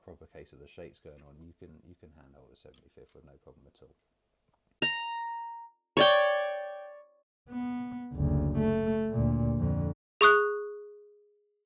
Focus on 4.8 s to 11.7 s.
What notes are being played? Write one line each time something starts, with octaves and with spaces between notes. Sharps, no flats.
A#5
C#5 D5 G5
B3
F#1 D2
A3
D2 A#2
F2 D3
G#4 C#6 D#6 F#6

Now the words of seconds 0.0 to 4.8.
proper case of the shakes going on, you can you can handhold a 75th with no problem at all.